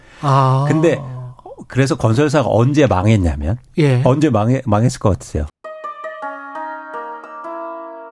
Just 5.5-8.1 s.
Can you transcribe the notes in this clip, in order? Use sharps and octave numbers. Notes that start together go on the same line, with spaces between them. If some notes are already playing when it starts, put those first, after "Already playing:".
D#5
D5
D#5
C#4
D#4
A#3
E6
E4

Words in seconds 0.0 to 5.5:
아. 근데 그래서 건설사가 언제 망했냐면 예. 언제 망해, 망했을 것 같으세요?